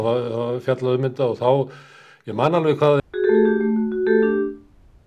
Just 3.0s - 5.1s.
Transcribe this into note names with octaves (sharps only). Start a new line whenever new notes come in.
F#4 G#4
G4 A4
A3
F#4 G#4
D4 G4
A3
F#4
F#4
A3 G4 A4
D4 G4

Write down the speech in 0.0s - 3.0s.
hafa, hafa fjallað um þetta og þá ég man alveg hvað